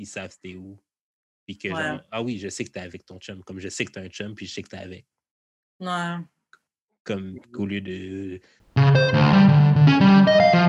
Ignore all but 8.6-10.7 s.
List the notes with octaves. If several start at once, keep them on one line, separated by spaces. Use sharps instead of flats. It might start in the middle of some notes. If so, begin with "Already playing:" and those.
C#3
C5
D2
G3
D3
D3
C#4
G3
D#5
F5
F3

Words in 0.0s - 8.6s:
ils savent t'es où. Puis que Ouais. genre, ah oui, je sais que t'es avec ton chum, comme je sais que t'as un chum, puis je sais que t'es avec. Ouais. Comme qu'au lieu de